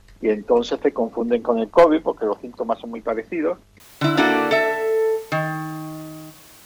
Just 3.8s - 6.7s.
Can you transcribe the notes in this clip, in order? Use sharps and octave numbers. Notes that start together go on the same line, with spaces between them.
D3 E4
A#3 D4 E4 F#4 A4
A4 E5
D#3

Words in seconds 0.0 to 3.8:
y entonces se confunden con el COVID porque los síntomas son muy parecidos